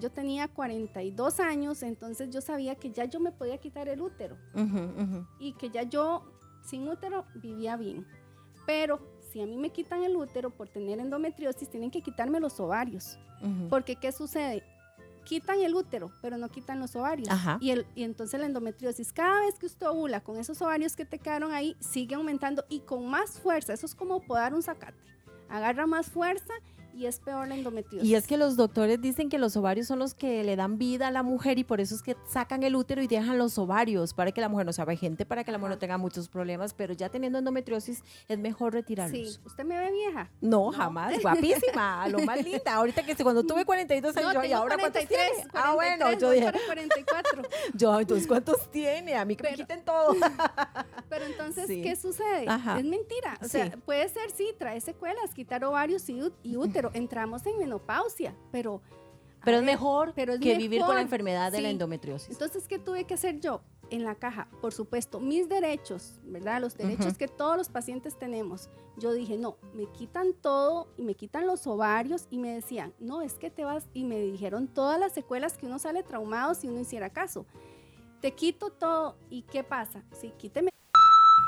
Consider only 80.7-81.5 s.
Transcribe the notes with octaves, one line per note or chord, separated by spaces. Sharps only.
E6